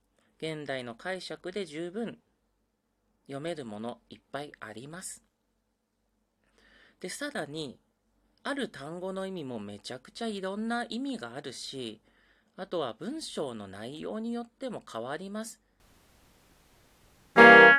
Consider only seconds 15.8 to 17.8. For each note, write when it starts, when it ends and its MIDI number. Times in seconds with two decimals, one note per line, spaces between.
17.37 17.66 52
17.37 17.66 55
17.37 17.66 58
17.37 17.75 61